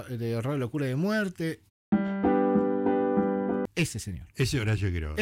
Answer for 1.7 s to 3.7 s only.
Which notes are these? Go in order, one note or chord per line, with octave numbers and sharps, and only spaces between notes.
G3
B3 D4 G4 B4
G3
B3 D4 G4 B4
G3
B3 D4 G4 B4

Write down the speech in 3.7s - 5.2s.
Ese señor. Ese Horacio Quiroga.